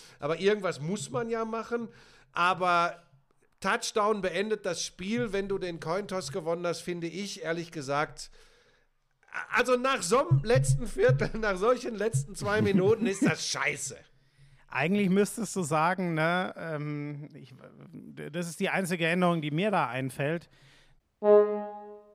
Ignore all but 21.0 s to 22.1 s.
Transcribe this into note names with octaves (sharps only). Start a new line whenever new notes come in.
G#3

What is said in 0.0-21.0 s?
Aber irgendwas muss man ja machen. Aber Touchdown beendet das Spiel, wenn du den Cointoss gewonnen hast, finde ich ehrlich gesagt. Also nach so einem letzten Viertel, nach solchen letzten zwei Minuten ist das scheiße. Eigentlich müsstest du sagen, ne, ähm, ich, das ist die einzige Änderung, die mir da einfällt.